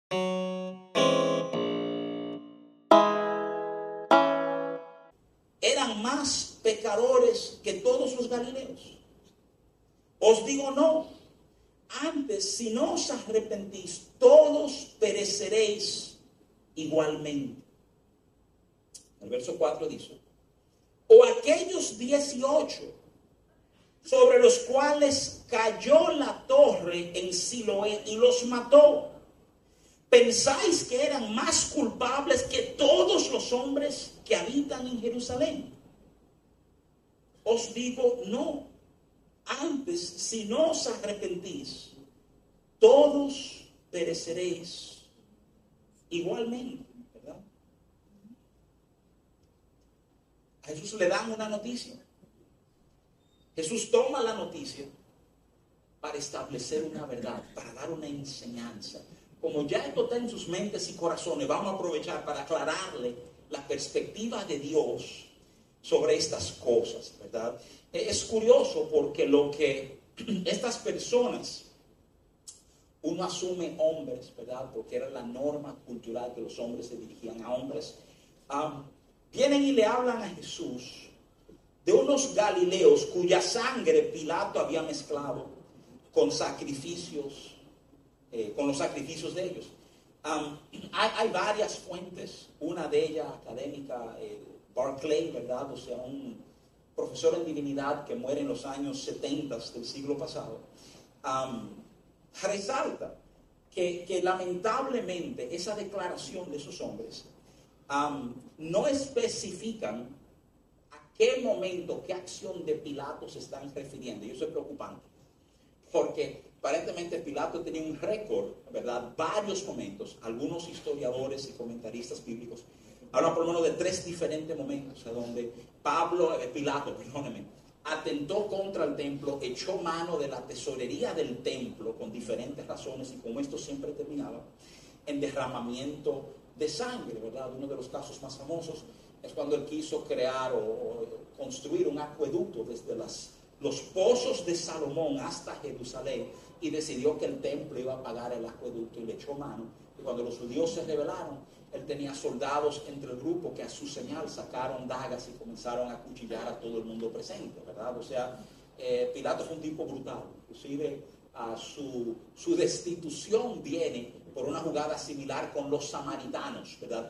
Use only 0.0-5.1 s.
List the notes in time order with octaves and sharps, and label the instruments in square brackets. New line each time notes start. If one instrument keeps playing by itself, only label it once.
[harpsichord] F#3
E3 G#3 C4 C#4
A#1
[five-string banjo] E3 G#3 E4
E3 C#4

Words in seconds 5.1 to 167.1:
eran más pecadores que todos los Galileos? Os digo no. Antes, si no os arrepentís, todos pereceréis igualmente. El verso 4 dice, aquellos 18 sobre los cuales cayó la torre en Siloé y los mató, ¿pensáis que eran más culpables que todos los hombres que habitan en Jerusalén? Os digo, no. Antes, si no os arrepentís, todos pereceréis igualmente, ¿verdad? A Jesús le dan una noticia. Jesús toma la noticia para establecer una verdad, para dar una enseñanza. Como ya esto está en sus mentes y corazones, vamos a aprovechar para aclararle la perspectiva de Dios sobre estas cosas, ¿verdad? Es curioso porque lo que estas personas, uno asume hombres, ¿verdad? Porque era la norma cultural que los hombres se dirigían a hombres, vienen y le hablan a Jesús de unos galileos cuya sangre Pilato había mezclado con sacrificios, eh, con los sacrificios de ellos. hay, varias fuentes, una de ellas académica, eh, Barclay, ¿verdad? O sea, un profesor en divinidad que muere en los años 70 del siglo pasado, resalta que, lamentablemente esa declaración de esos hombres no especifican qué momento, qué acción de Pilato se están refiriendo. Y eso es preocupante. Porque aparentemente Pilato tenía un récord, ¿verdad? Varios momentos. Algunos historiadores y comentaristas bíblicos hablan por lo menos de tres diferentes momentos, a donde Pablo, eh, Pilato, perdóneme, atentó contra el templo, echó mano de la tesorería del templo con diferentes razones y como esto siempre terminaba en derramamiento de sangre, ¿verdad? Uno de los casos más famosos es cuando él quiso crear o, construir un acueducto desde las, los pozos de Salomón hasta Jerusalén y decidió que el templo iba a pagar el acueducto y le echó mano. Y cuando los judíos se rebelaron, él tenía soldados entre el grupo que a su señal sacaron dagas y comenzaron a cuchillar a todo el mundo presente, ¿verdad? O sea, eh, Pilato fue un tipo brutal, inclusive su, su destitución viene por una jugada similar con los samaritanos, ¿verdad?